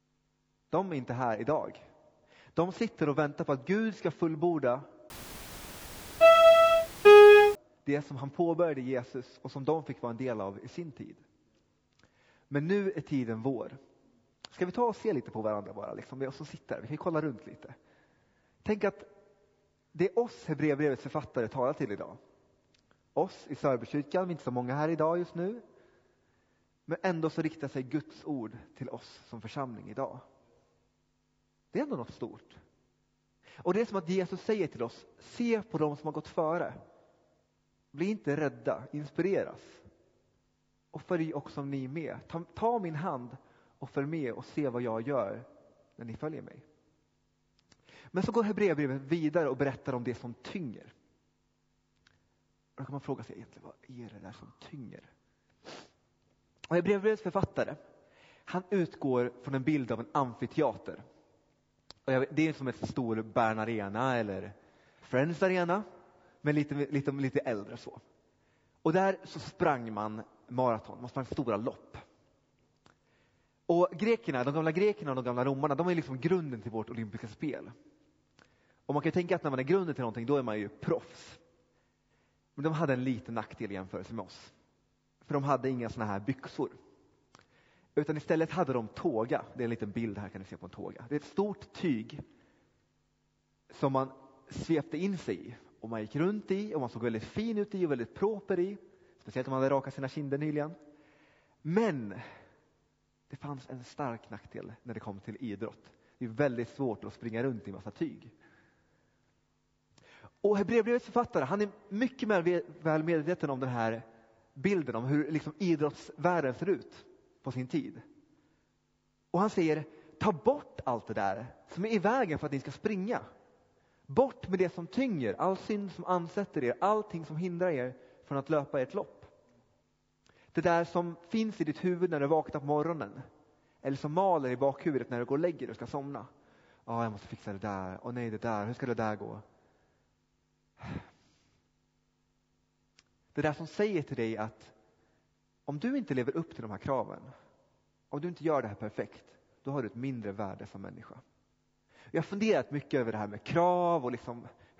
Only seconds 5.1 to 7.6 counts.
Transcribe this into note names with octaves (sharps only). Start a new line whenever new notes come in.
E5
G#4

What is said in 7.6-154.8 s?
det som han påbörjade Jesus och som de fick vara en del av i sin tid. Men nu är tiden vår. Ska vi ta och se lite på varandra bara, liksom, vi som sitter. Vi kan kolla runt lite. Tänk att det är oss Hebreerbrevets författare talar till idag. Oss i Sörbykyrkan, vi är inte så många här idag just nu. Men ändå så riktar sig Guds ord till oss som församling idag. Det är ändå något stort. Och det är som att Jesus säger till oss, se på dem som har gått före. Bli inte rädda, inspireras. Och följ också ni med. Ta, ta min hand och följ med och se vad jag gör när ni följer mig. Men så går Hebreerbrevet vidare och berättar om det som tynger. då kan man fråga sig egentligen, vad är det där som tynger? Och Hebreerbrevets författare, han utgår från en bild av en amfiteater. Och det är som en stor Bern Arena eller Friends Arena, men lite, lite, lite äldre så. Och där så sprang man maraton, man sprang stora lopp. Och grekerna, de gamla grekerna och de gamla romarna, de är liksom grunden till vårt olympiska spel. Och man kan tänka att när man är grunden till någonting, då är man ju proffs. Men de hade en liten nackdel i jämförelse med oss. För de hade inga såna här byxor. Utan istället hade de tåga. Det är en liten bild här kan ni se på en tåga. Det är ett stort tyg som man svepte in sig i och man gick runt i och man såg väldigt fin ut i och väldigt proper i. Speciellt om man hade rakat sina kinder nyligen. Men det fanns en stark nackdel när det kom till idrott. Det är väldigt svårt att springa runt i massa tyg. Och Hebreerbrevets författare, han är mycket väl medveten om den här bilden om hur liksom idrottsvärlden ser ut på sin tid. Och han säger, ta bort allt det där som är i vägen för att ni ska springa. Bort med det som tynger, all synd som ansätter er, allting som hindrar er från att löpa ert lopp. Det där som finns i ditt huvud när du vaknar på morgonen. Eller som maler i bakhuvudet när du går och lägger dig och ska somna. Ja, oh, jag måste fixa det där. Åh oh, nej, det där. Hur ska det där gå? Det där som säger till dig att om du inte lever upp till de här kraven, om du inte gör det här perfekt, då har du ett mindre värde som människa. Jag har funderat mycket över det här med krav och liksom,